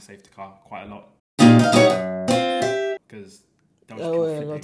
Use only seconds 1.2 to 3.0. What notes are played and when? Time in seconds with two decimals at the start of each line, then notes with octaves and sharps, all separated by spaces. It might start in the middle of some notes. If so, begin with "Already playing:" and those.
1.39 A#2 E3 A#3 D#4 F4 G4
1.59 D#4 F5
1.72 G3 D#4 E4 C5 C#5 F#5
1.90 F#2
2.28 C4 F4
2.62 G4 E5